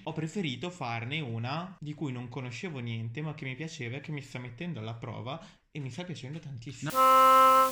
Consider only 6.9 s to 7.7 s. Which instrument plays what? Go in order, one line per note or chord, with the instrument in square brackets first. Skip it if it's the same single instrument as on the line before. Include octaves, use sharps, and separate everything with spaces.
[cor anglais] C4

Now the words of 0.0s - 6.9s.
ho preferito farne una di cui non conoscevo niente, ma che mi piaceva e che mi sta mettendo alla prova e mi sta piacendo tantissimo.